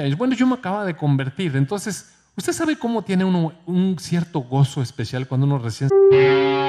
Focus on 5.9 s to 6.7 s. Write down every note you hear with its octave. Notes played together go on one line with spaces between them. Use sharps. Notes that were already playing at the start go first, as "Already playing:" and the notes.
Already playing: G4
C#3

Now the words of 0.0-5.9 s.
años. Bueno, yo me acababa de convertir, entonces, ¿usted sabe cómo tiene uno un cierto gozo especial cuando uno recién